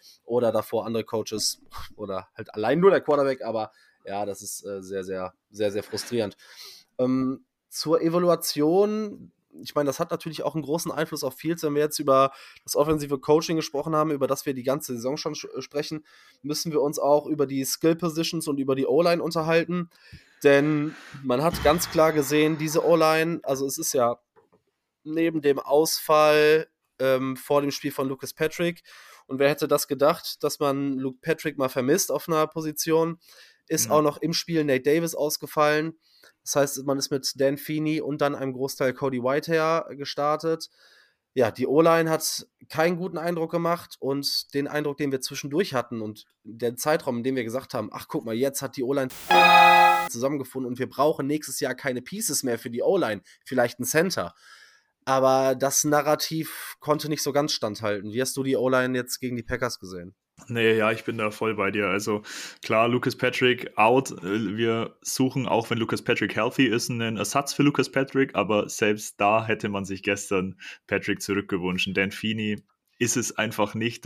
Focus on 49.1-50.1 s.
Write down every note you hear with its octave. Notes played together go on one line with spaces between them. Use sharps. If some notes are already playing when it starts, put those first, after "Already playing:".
F3 E5 F#5 G#5 D#6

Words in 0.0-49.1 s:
oder davor andere Coaches oder halt allein nur der Quarterback, aber ja, das ist äh, sehr, sehr, sehr, sehr frustrierend. Ähm, zur Evaluation, ich meine, das hat natürlich auch einen großen Einfluss auf Fields. Wenn wir jetzt über das offensive Coaching gesprochen haben, über das wir die ganze Saison schon äh, sprechen, müssen wir uns auch über die Skill Positions und über die O-Line unterhalten. Denn man hat ganz klar gesehen, diese O-Line, also es ist ja neben dem Ausfall ähm, vor dem Spiel von Lucas Patrick. Und wer hätte das gedacht, dass man Luke Patrick mal vermisst auf einer Position? Ist mhm. auch noch im Spiel Nate Davis ausgefallen. Das heißt, man ist mit Dan Feeney und dann einem Großteil Cody Whitehair gestartet. Ja, die O-Line hat keinen guten Eindruck gemacht und den Eindruck, den wir zwischendurch hatten und der Zeitraum, in dem wir gesagt haben, ach guck mal, jetzt hat die O-Line